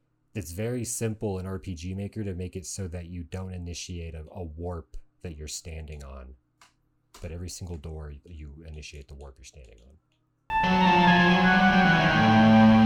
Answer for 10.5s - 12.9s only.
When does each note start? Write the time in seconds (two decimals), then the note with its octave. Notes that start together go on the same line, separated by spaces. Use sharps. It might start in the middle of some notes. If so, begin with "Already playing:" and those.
Already playing: A5
10.64 F#3
10.79 A#5
10.86 F3 A5
11.07 F3 G#5
11.19 F3
11.29 F#3 G#5
11.43 F#5
11.50 G3
11.57 F#5
11.71 F#3 G5
11.82 E3 F#5
11.93 G#5
12.00 D#3 G5
12.14 A2